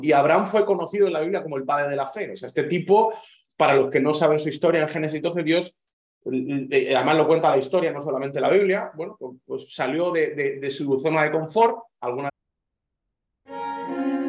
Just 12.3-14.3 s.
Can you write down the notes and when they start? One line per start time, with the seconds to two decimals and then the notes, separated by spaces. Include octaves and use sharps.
13.47 C#4 A#4
13.84 C4 C#4 F4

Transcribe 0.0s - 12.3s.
Y Abraham fue conocido en la Biblia como el padre de la fe. O sea, este tipo, para los que no saben su historia en Génesis 12, Dios, eh, eh, además lo cuenta la historia, no solamente la Biblia, bueno, pues, pues salió de, su zona de confort, alguna